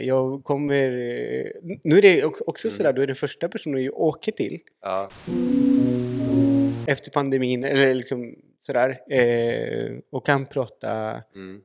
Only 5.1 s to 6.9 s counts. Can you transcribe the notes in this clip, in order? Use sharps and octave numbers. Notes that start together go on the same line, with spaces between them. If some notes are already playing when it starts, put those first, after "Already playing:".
F3 B3
C#3
C#3
B2
C#3
B2
A#2 C#4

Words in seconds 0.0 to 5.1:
Jag kommer... Nu är det också Mm. sådär, du är den första personen jag åker till Ja.